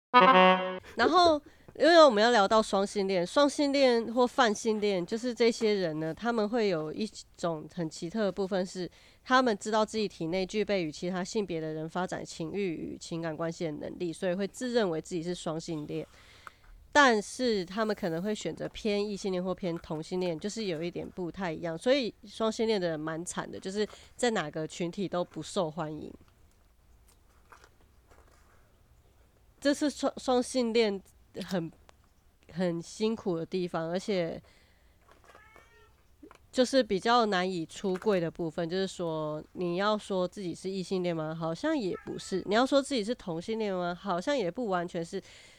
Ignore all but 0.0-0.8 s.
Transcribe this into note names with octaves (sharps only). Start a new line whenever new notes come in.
B3
F#3
C4
F#3